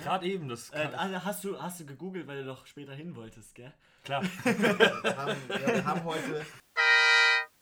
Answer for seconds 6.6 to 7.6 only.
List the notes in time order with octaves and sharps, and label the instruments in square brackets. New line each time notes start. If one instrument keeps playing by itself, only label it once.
[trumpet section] A#4 D#5 G5 B5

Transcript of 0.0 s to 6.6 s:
Gerade eben, das Äh, also hast du hast du gegoogelt, weil du doch später hin wolltest, gell? klar. Wir haben, ja, wir haben heute,